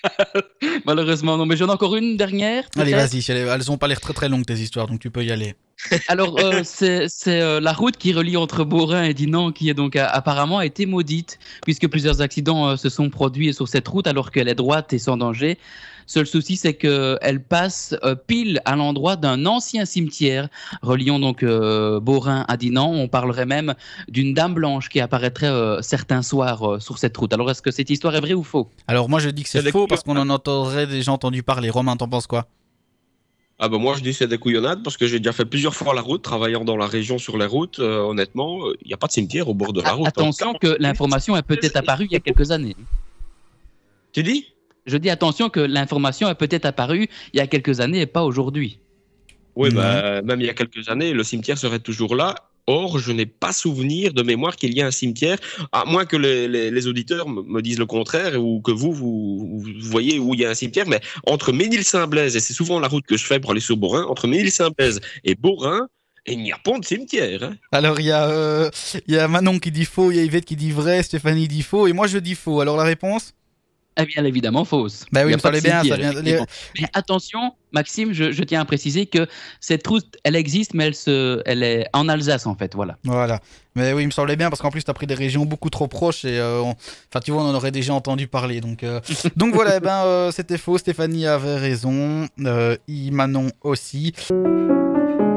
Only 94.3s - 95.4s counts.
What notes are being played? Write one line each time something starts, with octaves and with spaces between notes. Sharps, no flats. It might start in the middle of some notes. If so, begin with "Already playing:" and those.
Already playing: F#3
E4
C#4
D4
G#3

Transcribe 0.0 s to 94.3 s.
Malheureusement, non. Mais j'en ai encore une dernière. Allez, vas-y, elles elles ont pas l'air très très longues tes histoires, donc tu peux y aller. Alors, euh, c'est c'est, euh, la route qui relie entre Beaurain et Dinan qui est donc a- apparemment a été maudite, puisque plusieurs accidents euh, se sont produits sur cette route alors qu'elle est droite et sans danger. Seul souci, c'est qu'elle passe euh, pile à l'endroit d'un ancien cimetière reliant donc euh, Beaurain à Dinan. On parlerait même d'une dame blanche qui apparaîtrait euh, certains soirs euh, sur cette route. Alors, est-ce que cette histoire est vraie ou faux? Alors moi je dis que c'est faux parce qu'on en entendrait déjà entendu parler. Romain, t'en penses quoi? Ah ben moi je dis c'est des couillonnades parce que j'ai déjà fait plusieurs fois la route, travaillant dans la région sur les routes. euh, honnêtement, il n'y a pas de cimetière au bord de la A- route. hein. Attention que l'information est peut-être apparue il y a quelques années. Tu dis? Je dis attention que l'information est peut-être apparue il y a quelques années et pas aujourd'hui. Oui, bah, même il y a quelques années, le cimetière serait toujours là. Or, je n'ai pas souvenir de mémoire qu'il y ait un cimetière, à moins que les, les- les auditeurs me, me disent le contraire ou que vous, vous, vous voyez où il y a un cimetière. Mais entre Ménil-Saint-Blaise, et c'est souvent la route que je fais pour aller sur Borin, entre Ménil-Saint-Blaise et Borin, il n'y a pas de cimetière. hein. Alors il y, a, euh, il y a Manon qui dit faux, il y a Yvette qui dit vrai, Stéphanie dit faux et moi je dis faux. Alors la réponse? Eh bien, évidemment, fausse. Bah oui, Il me semblait bien, ça vient- effectivement. Mais attention, Maxime, je, je tiens à préciser que cette route, elle existe, mais elle, se, elle est en Alsace, en fait. Voilà. Voilà. Mais oui, il me semblait bien parce qu'en plus t'as pris des régions beaucoup trop proches et euh, enfin tu vois on en aurait déjà entendu parler donc euh, donc voilà eh ben euh, c'était faux Stéphanie avait raison euh, Manon aussi